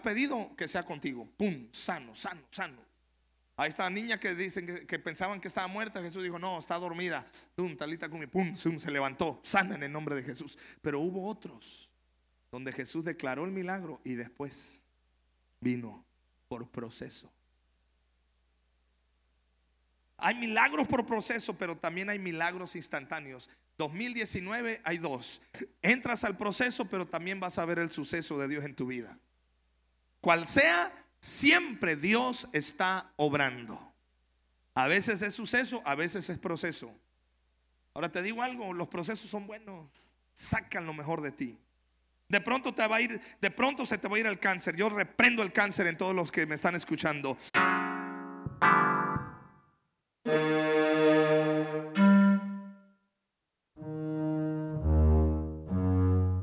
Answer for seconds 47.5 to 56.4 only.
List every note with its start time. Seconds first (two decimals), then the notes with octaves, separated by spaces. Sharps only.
47.54 F#3 G#3 C#4 F4 F#4
48.62 D3 E3 F3 G3 B3 E4
50.29 D#3
51.96 G3
53.80 D#3
54.79 D#2
55.67 F#2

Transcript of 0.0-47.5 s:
pedido, que sea contigo. ¡Pum! Sano, sano, sano. A esta niña que dicen que, pensaban que estaba muerta, Jesús dijo, no, está dormida. ¡Pum! Talita mi ¡pum! Se levantó. Sana en el nombre de Jesús. Pero hubo otros donde Jesús declaró el milagro y después vino por proceso. Hay milagros por proceso, pero también hay milagros instantáneos. 2019 hay dos. Entras al proceso, pero también vas a ver el suceso de Dios en tu vida. Cual sea, siempre Dios está obrando. A veces es suceso, a veces es proceso. Ahora te digo algo, los procesos son buenos. Sacan lo mejor de ti. De pronto te va a ir, de pronto se te va a ir el cáncer. Yo reprendo el cáncer en todos los que me están escuchando.